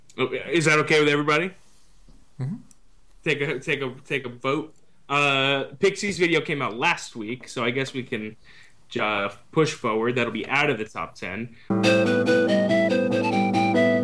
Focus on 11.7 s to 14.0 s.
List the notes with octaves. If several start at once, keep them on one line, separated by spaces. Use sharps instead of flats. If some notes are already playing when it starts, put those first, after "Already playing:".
Already playing: A2 G3
A2 C5
B3 B4
A2 B4
G3 D#5
A2 E5
B3 C5
A2 C5
A5
G3 G5
A2 G5
B3 E5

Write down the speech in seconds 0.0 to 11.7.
is that okay with everybody? Mhm. Take a take a take a vote. Uh, Pixies video came out last week, so I guess we can uh, push forward. That'll be out of the top ten.